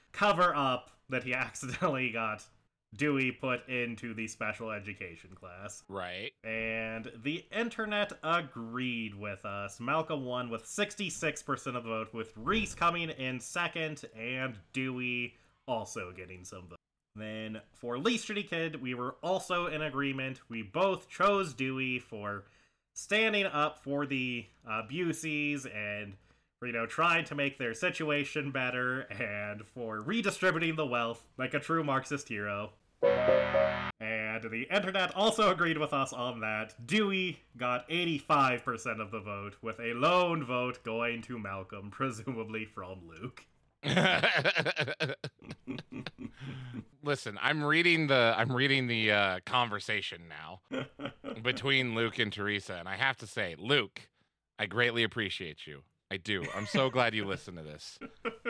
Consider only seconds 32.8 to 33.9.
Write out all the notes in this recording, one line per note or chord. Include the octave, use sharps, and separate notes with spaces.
E2 B2 G3 B3 B4 C#5
D#5
C5 D5
C#5 D#5